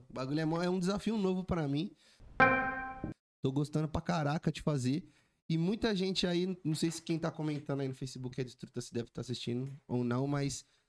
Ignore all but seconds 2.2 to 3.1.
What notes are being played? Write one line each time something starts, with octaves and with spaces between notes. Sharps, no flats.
C4 G5